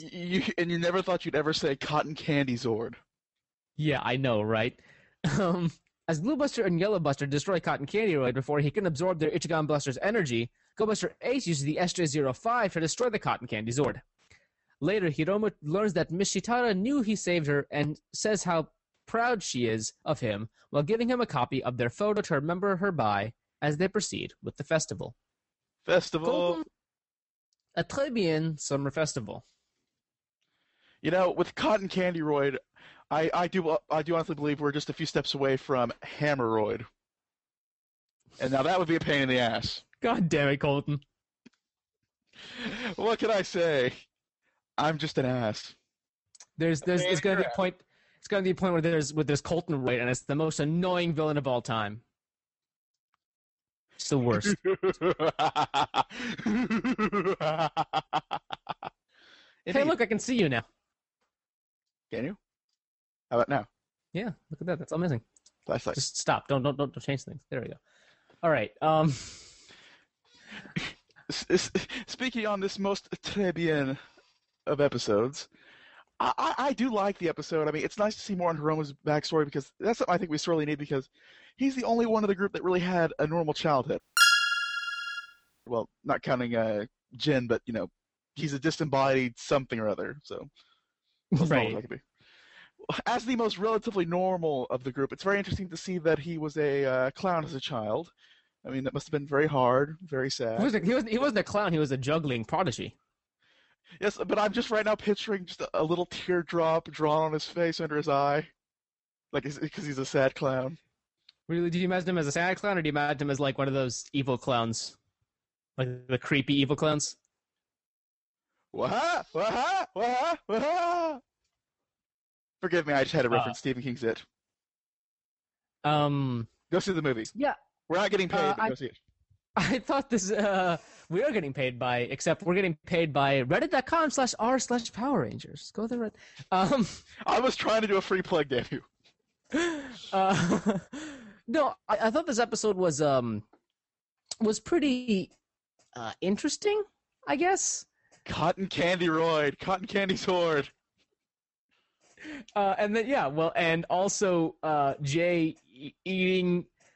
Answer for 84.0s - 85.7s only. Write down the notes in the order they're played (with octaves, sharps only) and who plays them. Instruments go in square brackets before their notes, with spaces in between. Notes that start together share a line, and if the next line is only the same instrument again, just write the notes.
[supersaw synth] F6 G#6